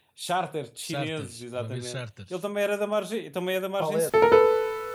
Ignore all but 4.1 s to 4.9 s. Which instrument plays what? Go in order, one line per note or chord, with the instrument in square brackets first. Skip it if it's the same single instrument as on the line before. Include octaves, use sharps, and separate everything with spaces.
[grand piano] A4
A#4
A4 B4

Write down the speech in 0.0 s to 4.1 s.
charters de chineses, Charters, exatamente. charters. Ele também era da margem, também é da margem Paletes.